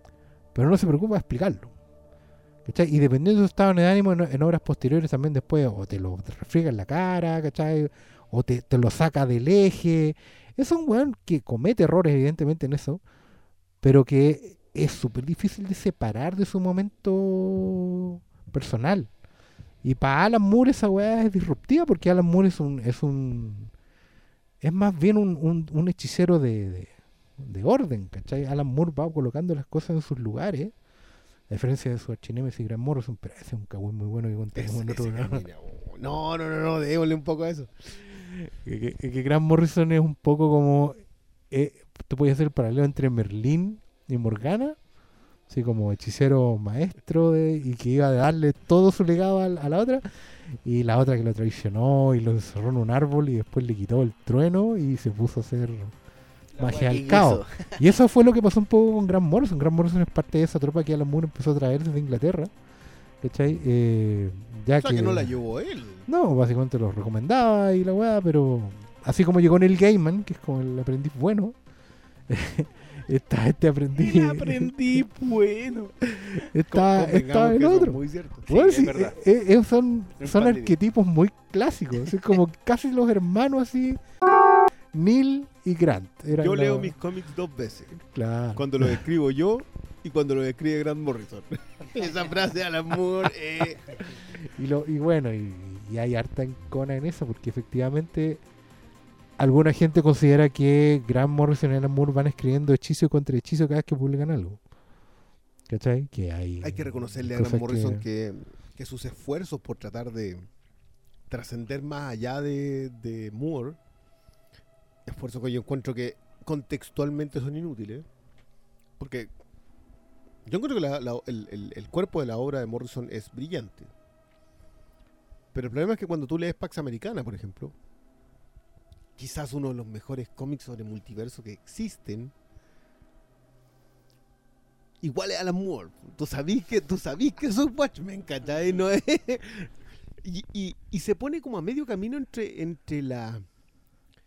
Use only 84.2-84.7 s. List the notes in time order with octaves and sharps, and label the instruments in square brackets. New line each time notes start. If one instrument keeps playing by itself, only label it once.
[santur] F#4
G4
A4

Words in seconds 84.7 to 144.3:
Neil y Grant. eran Yo leo mis cómics dos veces. Claro. Cuando los escribo yo y cuando los escribe Grant Morrison. Esa frase al amor. Eh. Y, lo, y bueno, y, y hay harta encona en eso, porque efectivamente alguna gente considera que Grant Morrison y Alan Moore van escribiendo hechizo contra hechizo cada vez que publican algo. ¿Cachai? Que hay, Hay que reconocerle a Grant Morrison que... Que, sus esfuerzos por tratar de trascender más allá de, de Moore, esfuerzos que yo encuentro que contextualmente son inútiles, porque yo encuentro que el- el cuerpo de la obra de Morrison es brillante. Pero el problema es que cuando tú lees Pax Americana, por ejemplo, quizás uno de los mejores cómics sobre multiverso que existen, igual es Alan Moore. Tú sabís que, tú sabís que eso es Watchmen, ¿cachai? No es... y, y- y se pone como a medio camino entre, entre la